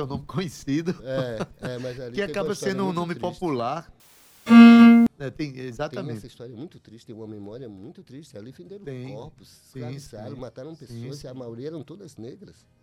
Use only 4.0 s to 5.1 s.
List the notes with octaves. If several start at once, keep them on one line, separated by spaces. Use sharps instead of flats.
A#3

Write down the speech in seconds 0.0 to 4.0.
é o nome conhecido, É, é, mas ali que acaba sendo um nome triste. popular.